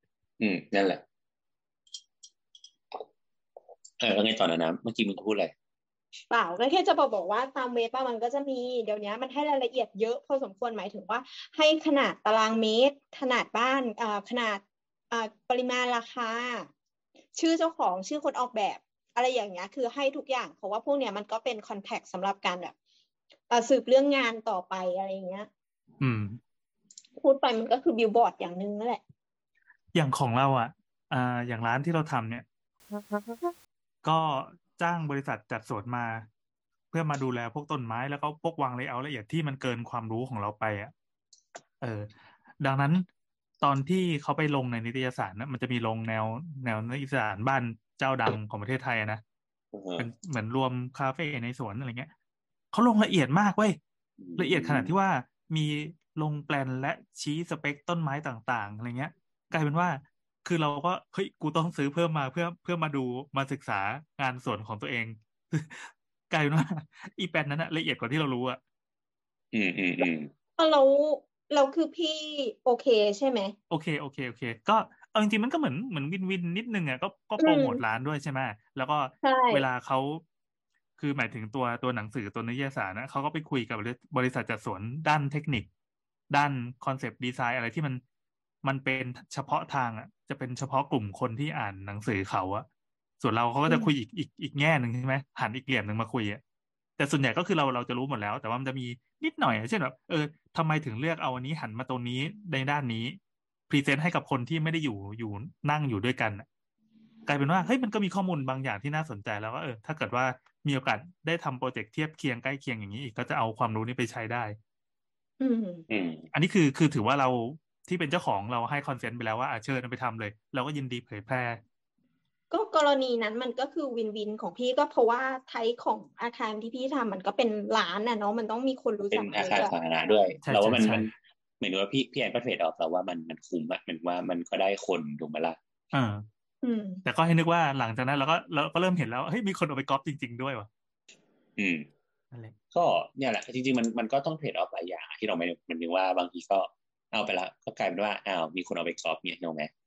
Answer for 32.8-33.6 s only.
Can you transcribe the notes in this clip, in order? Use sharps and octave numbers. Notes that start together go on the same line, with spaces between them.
G#3
G#3
A#3
F4